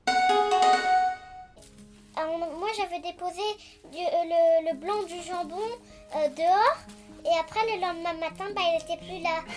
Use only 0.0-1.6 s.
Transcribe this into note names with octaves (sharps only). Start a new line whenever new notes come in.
F#5
G#4
F#4
D#5
F#5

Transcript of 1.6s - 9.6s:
et euh, moi j'avais déposé du- euh, le, le blanc du jambon euh, dehors et après le lendemain matin bah, il était plus là.